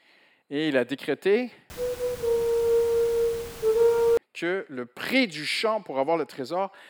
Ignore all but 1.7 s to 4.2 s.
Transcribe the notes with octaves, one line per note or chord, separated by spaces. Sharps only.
B4
B4
A#4
A4
A#4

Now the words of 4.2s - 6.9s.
que le prix du champ pour avoir le trésor,